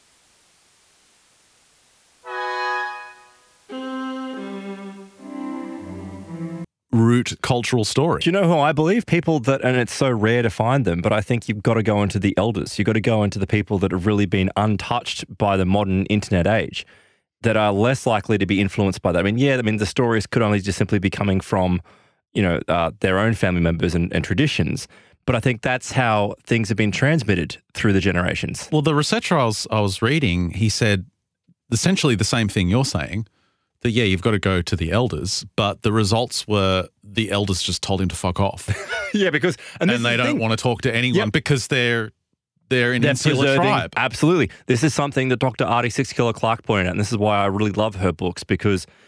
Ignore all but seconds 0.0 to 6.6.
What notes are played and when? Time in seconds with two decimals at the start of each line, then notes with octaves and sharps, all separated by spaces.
2.26 F#4 B4 D#5 G#5
3.70 C4
4.37 G3
5.20 G3 C4 D4 E4
5.85 F#2 G3
6.28 E3 F3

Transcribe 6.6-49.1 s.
root cultural story? Do you know who I believe? People that, and it's so rare to find them, but I think you've got to go into the elders. You've got to go into the people that have really been untouched by the modern internet age, that are less likely to be influenced by that. I mean, yeah, I mean, the stories could only just simply be coming from, you know, uh, their own family members and, and traditions. But I think that's how things have been transmitted through the generations. Well, the researcher I was I was reading, he said essentially the same thing you're saying. That yeah, you've got to go to the elders, but the results were the elders just told him to fuck off, yeah, because and, and they don't want to talk to anyone Yep. because they're they're an They're insular tribe. Absolutely. This is something that Dr. Ardy Sixkiller Clarke pointed out, and this is why I really love her books because